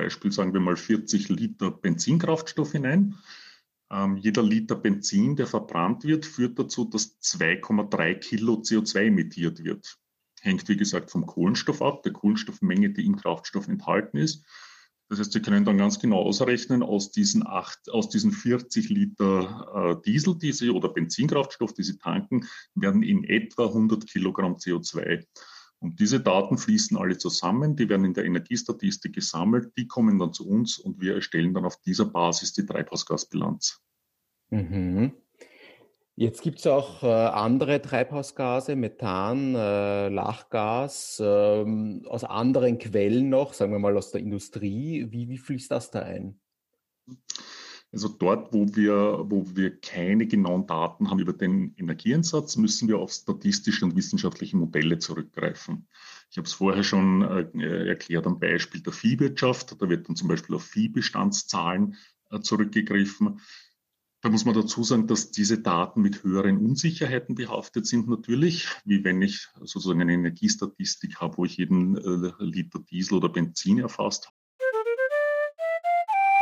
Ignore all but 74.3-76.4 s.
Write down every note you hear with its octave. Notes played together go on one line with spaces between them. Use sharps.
C5
A4
A#4
C5
D5
E5
F5
A5
G5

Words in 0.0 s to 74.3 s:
Beispiel, sagen wir mal, 40 Liter Benzinkraftstoff hinein, Ähm, jeder Liter Benzin, der verbrannt wird, führt dazu, dass 2,3 Kilo CO2 emittiert wird. Hängt, wie gesagt, vom Kohlenstoff ab, der Kohlenstoffmenge, die im Kraftstoff enthalten ist. Das heißt, Sie können dann ganz genau ausrechnen, aus diesen acht, aus diesen 40 Liter äh, Diesel, die Sie oder Benzinkraftstoff, die Sie tanken, werden in etwa 100 Kilogramm CO2. Und diese Daten fließen alle zusammen, die werden in der Energiestatistik gesammelt, die kommen dann zu uns und wir erstellen dann auf dieser Basis die Treibhausgasbilanz. Mhm. Jetzt gibt es auch äh, andere Treibhausgase, Methan, äh, Lachgas, äh, aus anderen Quellen noch, sagen wir mal aus der Industrie. Wie, wie fließt das da ein? Also dort, wo wir, wo wir keine genauen Daten haben über den Energieinsatz, müssen wir auf statistische und wissenschaftliche Modelle zurückgreifen. Ich habe es vorher schon äh, erklärt am Beispiel der Viehwirtschaft. Da wird dann zum Beispiel auf Viehbestandszahlen äh, zurückgegriffen. Da muss man dazu sagen, dass diese Daten mit höheren Unsicherheiten behaftet sind natürlich, wie wenn ich sozusagen eine Energiestatistik habe, wo ich jeden äh, Liter Diesel oder Benzin erfasst